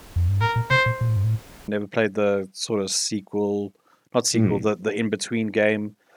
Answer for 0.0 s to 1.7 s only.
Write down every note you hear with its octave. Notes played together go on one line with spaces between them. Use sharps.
F2
G2
A2 A#4
A#2
C3 C5
A#2
A#2
A2
G2
A2